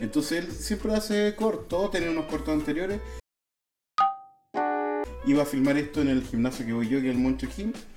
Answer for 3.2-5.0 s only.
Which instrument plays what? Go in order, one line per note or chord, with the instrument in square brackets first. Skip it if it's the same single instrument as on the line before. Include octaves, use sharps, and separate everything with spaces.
[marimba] G5 D#6
[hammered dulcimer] D4 F#4 G#4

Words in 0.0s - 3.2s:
Entonces él siempre hace corto, tenía unos cortos anteriores.